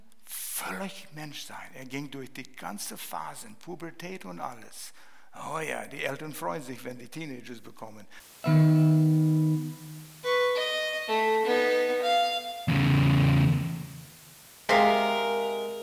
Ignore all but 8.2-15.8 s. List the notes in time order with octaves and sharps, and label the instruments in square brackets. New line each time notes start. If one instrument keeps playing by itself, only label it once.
[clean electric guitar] D#3 B3 E5
[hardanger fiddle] B4 C#6
D#5
A3
B3 D#4
F5
[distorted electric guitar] E2 C#3
[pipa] C3 F5 [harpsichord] G#3 [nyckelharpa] A#4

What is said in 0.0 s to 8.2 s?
völlig Mensch sein. Er ging durch die ganze Phase, Pubertät und alles. Oh ja, die Eltern freuen sich, wenn die Teenagers bekommen.